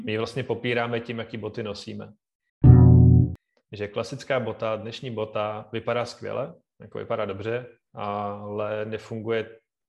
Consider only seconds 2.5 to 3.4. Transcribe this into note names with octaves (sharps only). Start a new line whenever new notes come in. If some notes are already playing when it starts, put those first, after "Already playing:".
F2 B2 D3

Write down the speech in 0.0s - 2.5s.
My vlastně popíráme tím, jaký boty nosíme.